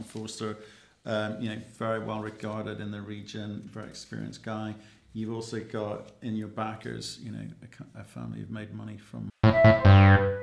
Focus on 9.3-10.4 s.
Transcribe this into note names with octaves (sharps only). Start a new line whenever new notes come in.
A2
E5
A2
C5
G2
B4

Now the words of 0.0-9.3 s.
Forster, um, you know, very well regarded in the region, very experienced guy. You've also got in your backers, you know, a, a family who've made money from